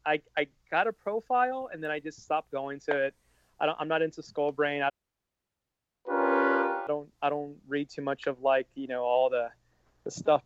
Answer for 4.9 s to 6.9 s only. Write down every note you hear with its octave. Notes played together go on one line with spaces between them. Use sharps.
C#4 D4 F4 G4 A#4 B4